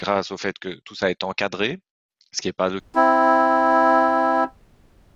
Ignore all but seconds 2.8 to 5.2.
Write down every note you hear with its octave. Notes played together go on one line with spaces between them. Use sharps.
C4 E4